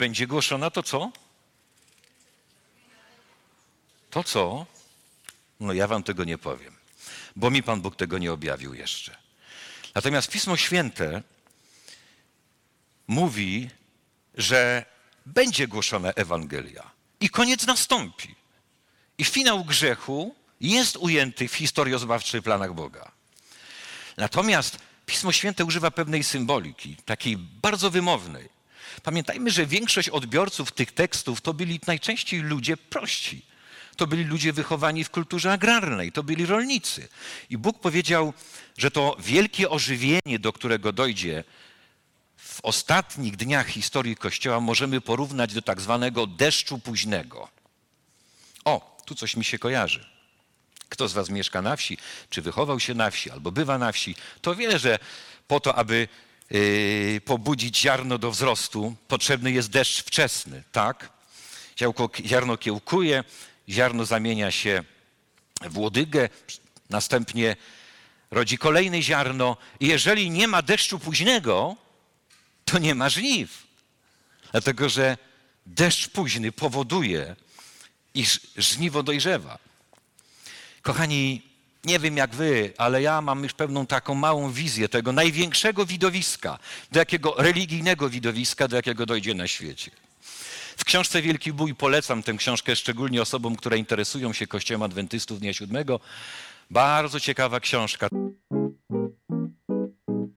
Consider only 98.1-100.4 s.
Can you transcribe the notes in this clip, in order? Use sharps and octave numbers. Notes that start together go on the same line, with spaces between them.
G3 B3 G4
C#3 G#3 C#4 E4 G#4
A#2 G#3 B3 G4 A#4
E3 A#3 C#4
G3 B3 D#4 G#4 B4
A#2 G3 B3 D#4 G#4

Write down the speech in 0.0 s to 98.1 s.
będzie głoszona, to co? To co? No ja wam tego nie powiem, bo mi Pan Bóg tego nie objawił jeszcze. Natomiast Pismo Święte mówi, że będzie głoszona Ewangelia i koniec nastąpi. I finał grzechu jest ujęty w historiozbawczych planach Boga. Natomiast Pismo Święte używa pewnej symboliki, takiej bardzo wymownej. Pamiętajmy, że większość odbiorców tych tekstów to byli najczęściej ludzie prości. To byli ludzie wychowani w kulturze agrarnej, to byli rolnicy. I Bóg powiedział, że to wielkie ożywienie, do którego dojdzie w ostatnich dniach historii Kościoła, możemy porównać do tak zwanego deszczu późnego. O, tu coś mi się kojarzy. Kto z Was mieszka na wsi, czy wychował się na wsi, albo bywa na wsi, to wie, że po to, aby yy, pobudzić ziarno do wzrostu, potrzebny jest deszcz wczesny, tak? Ziarno, kiełkuje, ziarno zamienia się w łodygę, następnie rodzi kolejne ziarno i jeżeli nie ma deszczu późnego, to nie ma żniw. Dlatego, że deszcz późny powoduje, iż żniwo dojrzewa. Kochani, nie wiem jak wy, ale ja mam już pewną taką małą wizję tego największego widowiska, do jakiego religijnego widowiska, do jakiego dojdzie na świecie. W książce Wielki Bój polecam tę książkę szczególnie osobom, które interesują się Kościołem Adwentystów Dnia Siódmego. Bardzo ciekawa książka.